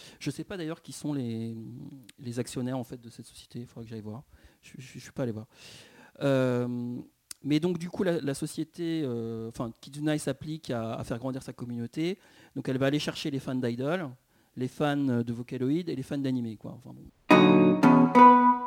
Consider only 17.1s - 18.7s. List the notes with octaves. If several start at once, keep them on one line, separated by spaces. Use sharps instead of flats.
A#2 D3 F#3 D#4
E2 B2 C#4
B3 B4